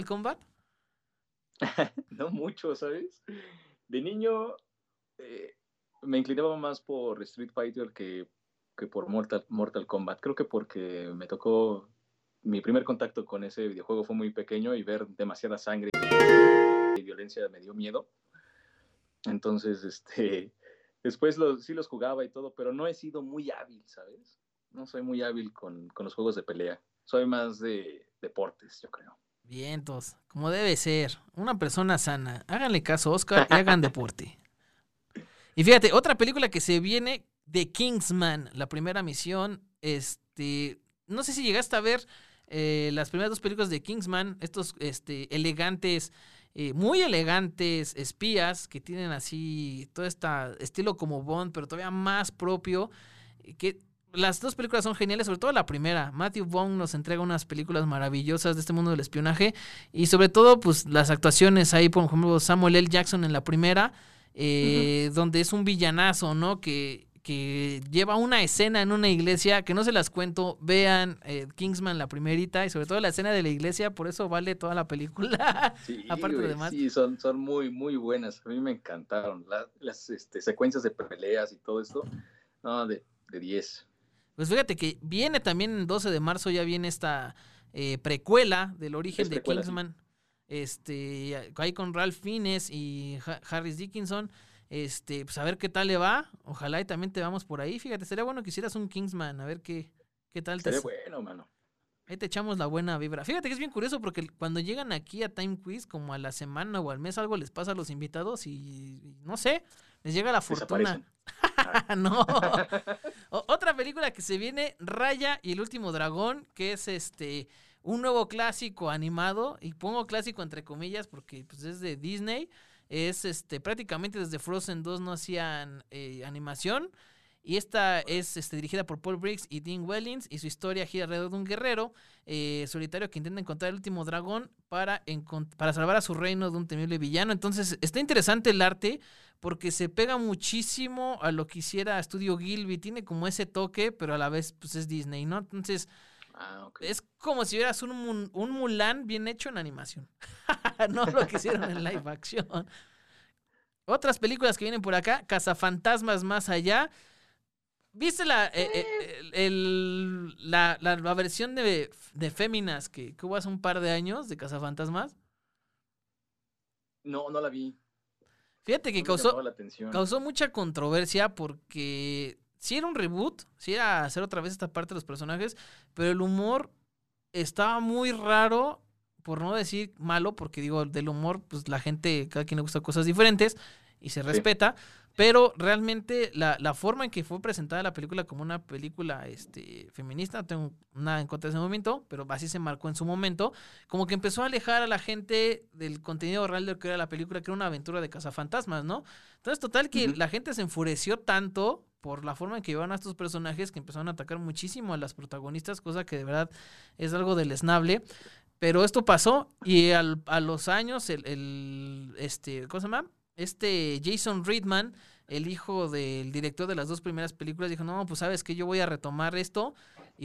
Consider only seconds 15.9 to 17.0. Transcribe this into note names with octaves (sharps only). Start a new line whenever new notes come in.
F5
D#5
A#4
G#4
F4